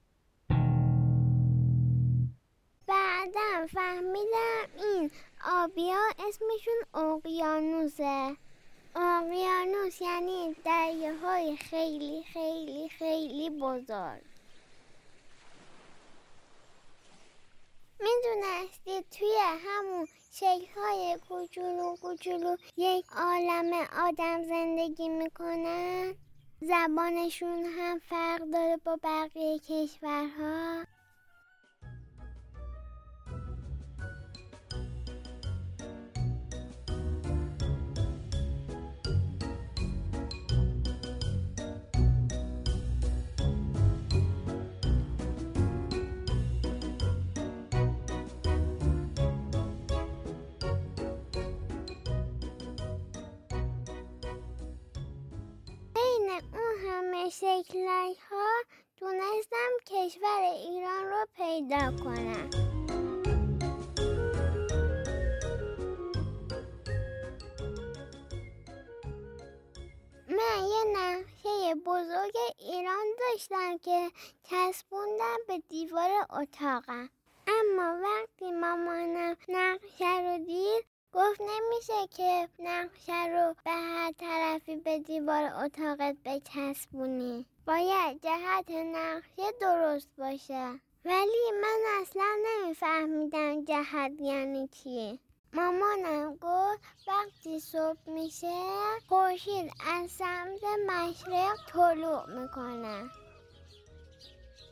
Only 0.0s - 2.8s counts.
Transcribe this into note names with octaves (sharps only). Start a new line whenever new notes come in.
E1 D#3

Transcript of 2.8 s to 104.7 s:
بعدا فهمیدم این آبی ها اسمشون اقیانوسه. اقیانوس یعنی دریه های خیلی خیلی خیلی بزرگ. می‌دونستید توی همون شکل های کوچولو کوچولو یک عالم آدم زندگی می‌کنن؟ زبانشون هم فرق داره با بقیه کشورها. شکلک ها تونستم کشور ایران رو پیدا کنم. من یه نقشه بزرگ ایران داشتم که چسبوندم به دیوار اتاقم. اما وقتی مامانم نقشه رو دید گفت نمیشه که نقشه رو به هر طرفی به دیوار اتاقت بچسبونی. باید جهت نقشه درست باشه. ولی من اصلا نمیفهمیدم جهت یعنی چی مامانم گفت وقتی صبح میشه خورشید از سمت مشرق طلوع می‌کنه.